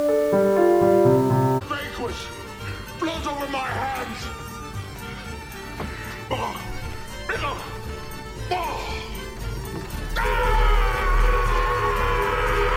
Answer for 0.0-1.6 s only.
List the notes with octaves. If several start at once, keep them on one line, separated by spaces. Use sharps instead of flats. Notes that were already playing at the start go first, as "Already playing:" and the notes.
Already playing: D4
A4
G3
F4
G3
C3
C3